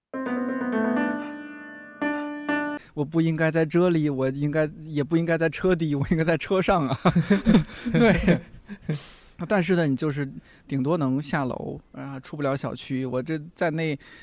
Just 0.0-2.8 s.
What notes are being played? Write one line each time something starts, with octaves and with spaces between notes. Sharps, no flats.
C4
B3
C4
C4
B3
A3
B3
D4
D4
D4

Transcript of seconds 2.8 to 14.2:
我不应该在这里，我应该也不应该在车底，我应该在车上啊。对。但是呢，你就是顶多能下楼啊，出不了小区。我这在那